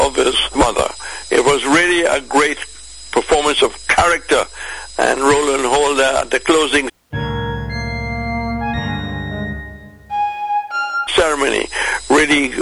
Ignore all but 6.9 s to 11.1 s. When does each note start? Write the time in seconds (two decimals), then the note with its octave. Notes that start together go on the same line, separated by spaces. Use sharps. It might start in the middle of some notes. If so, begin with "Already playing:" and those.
7.13 C2 A2 D3 A#4 G#6
7.69 A#3 C7
8.61 G#5
8.74 C#2 G2 D3 A#6
9.28 G#3
10.11 G#5
10.72 F6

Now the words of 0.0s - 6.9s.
of his mother. It was really a great performance of character and Roland Holder at the closing